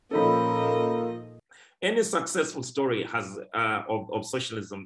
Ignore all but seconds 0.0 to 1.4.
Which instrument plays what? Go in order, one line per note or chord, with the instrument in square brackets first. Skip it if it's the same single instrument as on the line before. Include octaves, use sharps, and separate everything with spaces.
[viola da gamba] A#2 D#5 [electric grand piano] F3 D#4 A4 [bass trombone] A#3 [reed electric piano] C#4 B5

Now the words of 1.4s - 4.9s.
any successful story has uh, of, of socialism